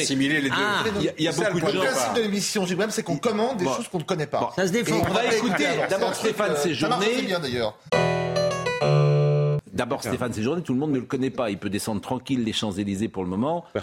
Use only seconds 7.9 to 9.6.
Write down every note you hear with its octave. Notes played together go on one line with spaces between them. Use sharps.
E2 B2 B4
D5
C#5
B4
D2 D3